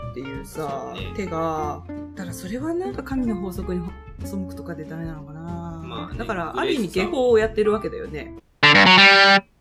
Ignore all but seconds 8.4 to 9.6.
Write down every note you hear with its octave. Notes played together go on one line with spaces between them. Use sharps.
D3
G2
F#3
G3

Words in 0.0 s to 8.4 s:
っていうさ、ね手が、だからそれはなんか神の法則に背くとかでダメなのかな。まあねだから、グある意味下法をやってるわけだよね。